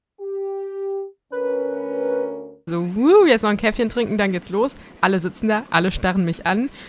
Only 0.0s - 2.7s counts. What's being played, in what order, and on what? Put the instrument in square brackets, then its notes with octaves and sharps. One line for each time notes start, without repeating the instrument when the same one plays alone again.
[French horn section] G4
[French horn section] D2 C#4 A#4 [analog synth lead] B4